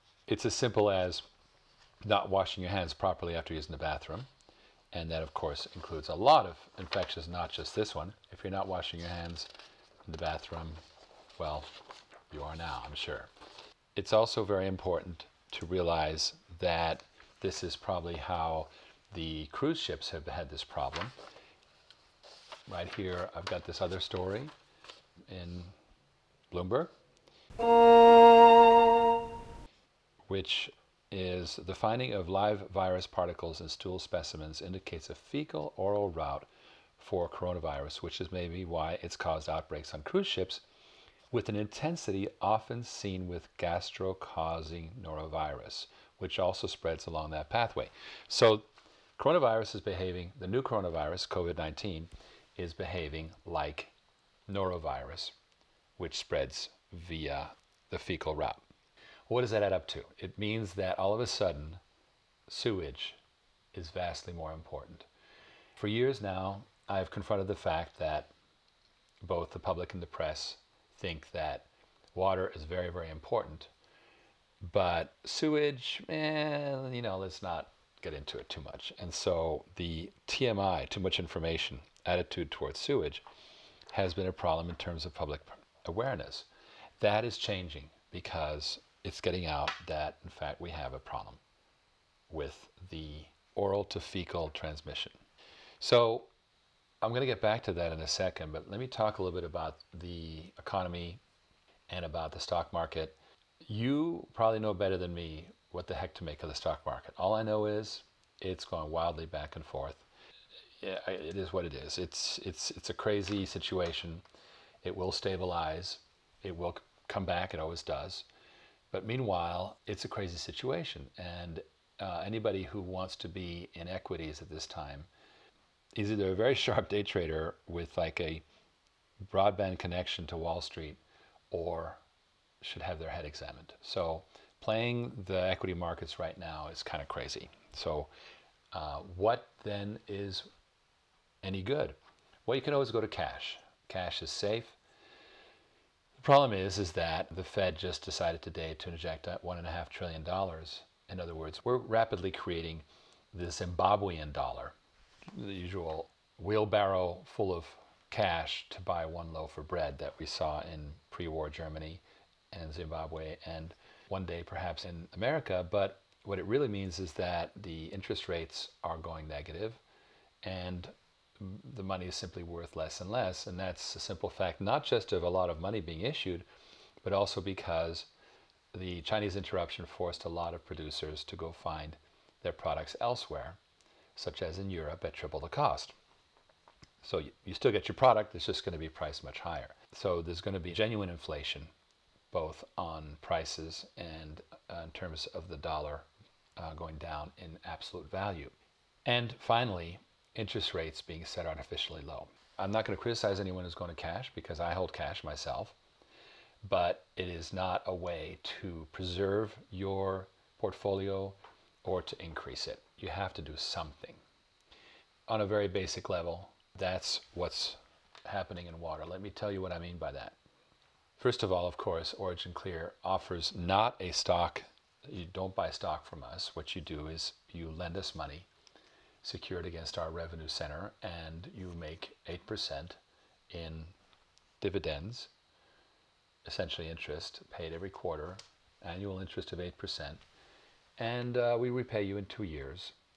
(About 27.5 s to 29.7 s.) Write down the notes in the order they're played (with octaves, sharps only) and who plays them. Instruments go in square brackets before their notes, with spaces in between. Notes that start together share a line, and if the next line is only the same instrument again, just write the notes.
[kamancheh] A#3 A#5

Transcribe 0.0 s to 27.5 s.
it's as simple as not washing your hands properly after using the bathroom. And that, of course, includes a lot of infections, not just this one. If you're not washing your hands in the bathroom, well, you are now, I'm sure. It's also very important to realize that this is probably how the cruise ships have had this problem. Right here, I've got this other story in Bloomberg,